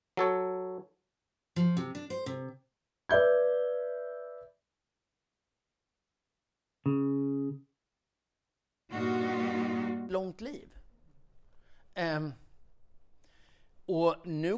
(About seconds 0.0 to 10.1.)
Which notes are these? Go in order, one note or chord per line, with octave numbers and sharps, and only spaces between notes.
F#3 A4 C#5
F3
C3
D4
C5
C3
B4 D5 E5 G6 G#6
C#3
G2 A#2 D#4 F4 F#4